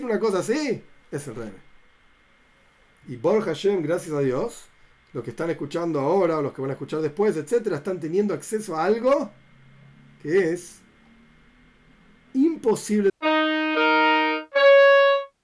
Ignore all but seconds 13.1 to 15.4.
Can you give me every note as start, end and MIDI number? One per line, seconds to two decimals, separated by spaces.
13.23 13.73 63
13.76 14.36 63
13.76 14.36 70
14.55 15.17 73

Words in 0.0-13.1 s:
una cosa así, es el Rebbe. Y Baruch Hashem, gracias a Dios, los que están escuchando ahora los que van a escuchar después, etcétera, están teniendo acceso a algo que es imposible